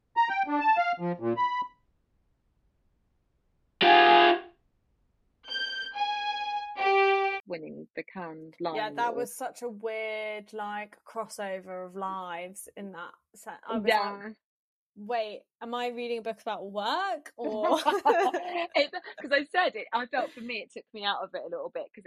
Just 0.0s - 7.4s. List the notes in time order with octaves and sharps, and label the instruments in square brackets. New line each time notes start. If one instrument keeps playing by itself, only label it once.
[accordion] A#5
G5
D4
A5
F5
F3
A#2
B5
[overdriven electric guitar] F4 G4 [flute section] G#4
[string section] G6
G#5
G4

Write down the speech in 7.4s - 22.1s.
winning the Cannes Lion. Yeah, that was such a weird like crossover of lives in that set. I was yeah. like, wait, am I reading a book about work or? because I said it, I felt for me it took me out of it a little bit because